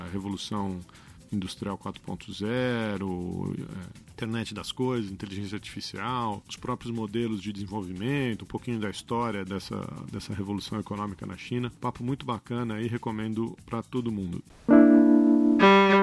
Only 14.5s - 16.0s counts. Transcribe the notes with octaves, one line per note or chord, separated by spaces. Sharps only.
A#3 D4 E4
G3